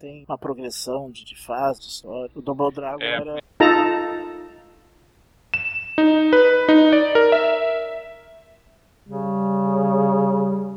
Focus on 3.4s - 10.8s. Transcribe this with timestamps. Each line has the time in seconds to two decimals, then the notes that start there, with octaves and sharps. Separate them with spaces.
3.60 D#4 F4 A4 A5 A#5
5.54 E7
5.98 D#4
6.33 B4
6.69 D#4
6.92 D5
7.15 A#4
7.32 E5
9.09 C#3 G3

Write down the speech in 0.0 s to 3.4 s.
tem uma progressão de, de fase, de história. O Double Dragon É, era.